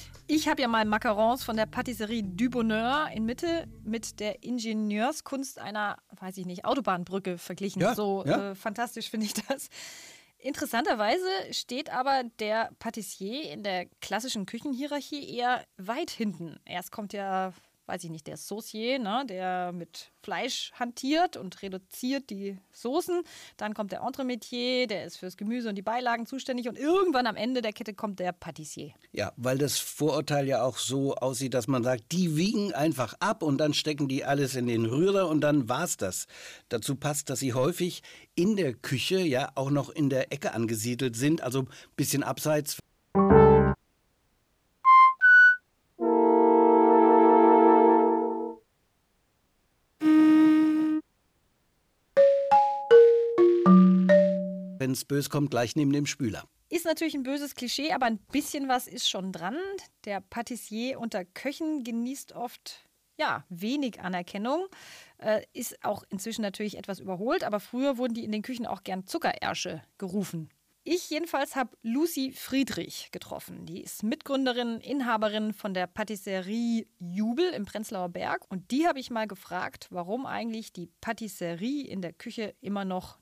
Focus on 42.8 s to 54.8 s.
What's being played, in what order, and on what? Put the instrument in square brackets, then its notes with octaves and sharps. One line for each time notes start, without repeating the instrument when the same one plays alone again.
[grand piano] G3 C#6
[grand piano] C#2 G3 [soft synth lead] A4
[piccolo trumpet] C6
F#6
[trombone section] A#3 E4 G4 A4 A#4
[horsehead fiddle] D#4
[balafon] C#5
G#5
A#4
F4
F#3
D5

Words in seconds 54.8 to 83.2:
wenn es bös kommt, gleich neben dem Spüler. Ist natürlich ein böses Klischee, aber ein bisschen was ist schon dran. Der Patissier unter Köchen genießt oft ja, wenig Anerkennung. Äh, ist auch inzwischen natürlich etwas überholt, aber früher wurden die in den Küchen auch gern Zuckerärsche gerufen. Ich jedenfalls habe Lucy Friedrich getroffen. Die ist Mitgründerin, Inhaberin von der Patisserie Jubel im Prenzlauer Berg. Und die habe ich mal gefragt, warum eigentlich die Patisserie in der Küche immer noch